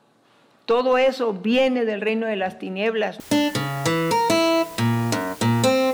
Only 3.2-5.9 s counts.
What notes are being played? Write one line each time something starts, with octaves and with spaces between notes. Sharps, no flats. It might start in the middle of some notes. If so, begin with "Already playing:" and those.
D4
C#3
E3
A#4
E4
A#2
F#2
A#2
C4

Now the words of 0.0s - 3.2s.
Todo eso viene del reino de las tinieblas.